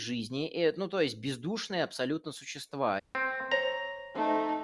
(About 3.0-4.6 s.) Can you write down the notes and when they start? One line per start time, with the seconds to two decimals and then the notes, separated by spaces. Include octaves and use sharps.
3.15 C4
3.51 C5 C#5 A#5
4.15 F3 A3 C4 D#4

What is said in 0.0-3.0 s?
жизни, и, ну, то есть бездушные абсолютно существа.